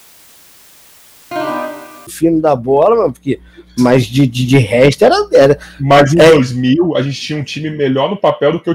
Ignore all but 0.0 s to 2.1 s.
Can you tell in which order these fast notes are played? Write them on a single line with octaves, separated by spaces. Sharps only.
F4 D#4 D4 G4 B3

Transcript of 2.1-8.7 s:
fino da bola, mano, porque mas de, de, de resto era, era. Mas em é, 2000 a gente tinha um time melhor no papel do que o